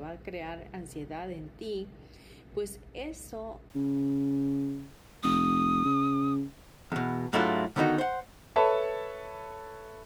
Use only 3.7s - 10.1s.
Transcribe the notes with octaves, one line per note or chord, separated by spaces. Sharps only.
C#3
F1 D#6
C#3
E2 B2
G#2 F#3 A3 D4 E4 F4
D3 D#3 B3 D#4 F#4
C5 F#5
A4 B4 C#5 E5 A5 B5